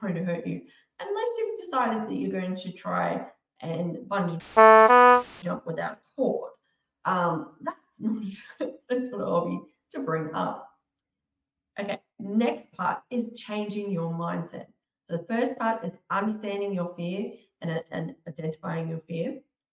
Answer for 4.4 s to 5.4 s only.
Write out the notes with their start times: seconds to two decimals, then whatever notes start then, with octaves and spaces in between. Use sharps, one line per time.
4.57 A3
4.89 B3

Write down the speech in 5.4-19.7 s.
jump without cord. Um, that's not that's not a hobby to bring up. Okay, next part is changing your mindset. So the first part is understanding your fear and, and identifying your fear.